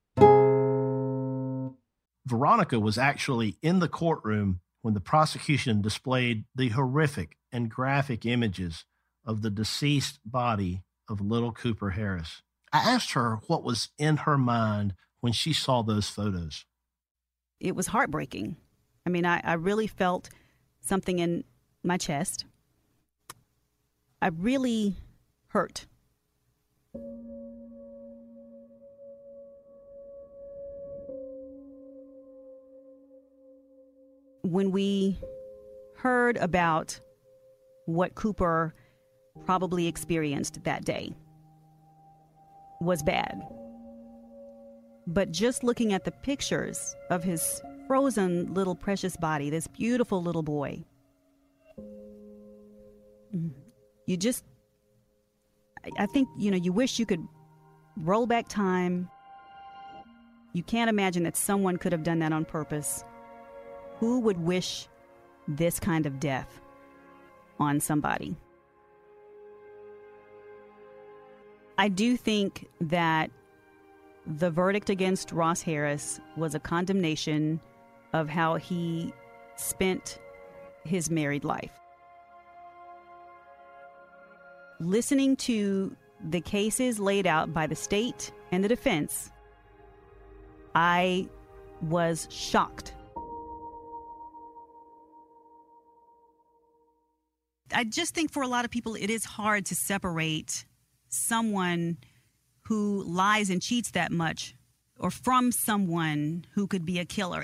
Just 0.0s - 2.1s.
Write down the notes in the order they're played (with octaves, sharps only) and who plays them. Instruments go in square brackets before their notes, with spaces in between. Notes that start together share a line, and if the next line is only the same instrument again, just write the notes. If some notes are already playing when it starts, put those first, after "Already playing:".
[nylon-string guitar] C3 G#4